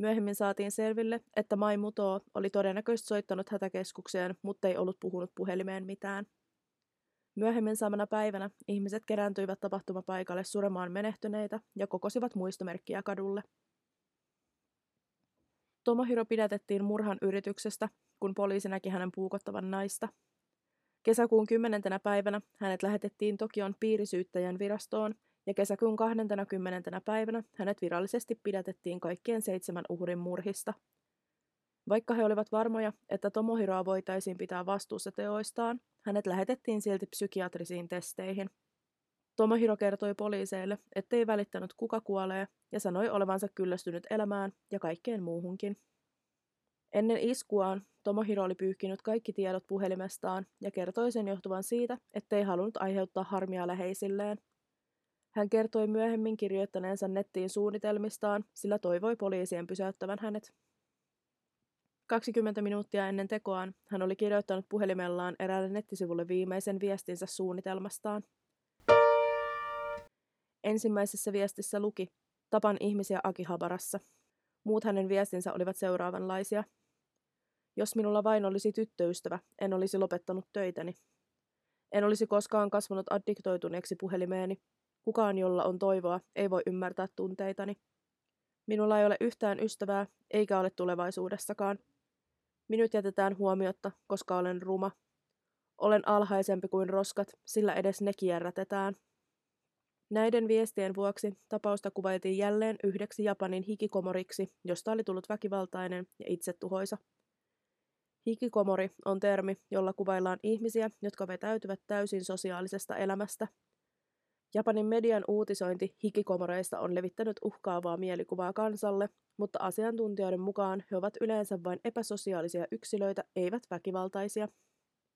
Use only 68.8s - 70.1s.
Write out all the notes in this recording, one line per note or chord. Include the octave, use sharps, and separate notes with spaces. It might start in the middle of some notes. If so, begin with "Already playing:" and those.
A#4 D5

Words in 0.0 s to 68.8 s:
Myöhemmin saatiin selville, että Mai Mutoo oli todennäköisesti soittanut hätäkeskukseen, mutta ei ollut puhunut puhelimeen mitään. Myöhemmin samana päivänä ihmiset kerääntyivät tapahtumapaikalle suremaan menehtyneitä ja kokosivat muistomerkkiä kadulle. Tomohiro pidätettiin murhan yrityksestä, kun poliisi näki hänen puukottavan naista. Kesäkuun 10. päivänä hänet lähetettiin Tokion piirisyyttäjän virastoon, ja kesäkuun 20. päivänä hänet virallisesti pidätettiin kaikkien seitsemän uhrin murhista. Vaikka he olivat varmoja, että Tomohiroa voitaisiin pitää vastuussa teoistaan, hänet lähetettiin silti psykiatrisiin testeihin. Tomohiro kertoi poliiseille, ettei välittänyt kuka kuolee ja sanoi olevansa kyllästynyt elämään ja kaikkeen muuhunkin. Ennen iskuaan Tomohiro oli pyyhkinyt kaikki tiedot puhelimestaan ja kertoi sen johtuvan siitä, ettei halunnut aiheuttaa harmia läheisilleen. Hän kertoi myöhemmin kirjoittaneensa nettiin suunnitelmistaan, sillä toivoi poliisien pysäyttävän hänet. 20 minuuttia ennen tekoaan hän oli kirjoittanut puhelimellaan eräälle nettisivulle viimeisen viestinsä suunnitelmastaan.